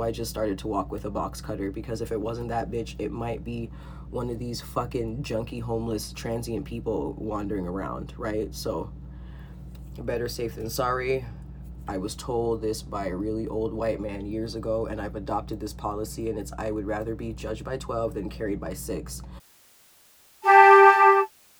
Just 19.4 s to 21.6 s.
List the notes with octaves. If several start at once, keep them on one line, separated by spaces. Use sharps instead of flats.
G4 A5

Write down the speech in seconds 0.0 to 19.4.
I just started to walk with a box cutter because if it wasn't that bitch, it might be one of these fucking junky homeless transient people wandering around, right? So better safe than sorry. I was told this by a really old white man years ago, and I've adopted this policy, and it's I would rather be judged by 12 than carried by 6.